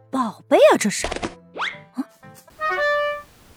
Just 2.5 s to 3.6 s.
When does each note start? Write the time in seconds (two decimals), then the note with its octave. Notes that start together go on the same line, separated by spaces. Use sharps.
2.61 D#5
2.69 F#4
2.78 D5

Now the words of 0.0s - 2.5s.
宝贝啊，这是。啊，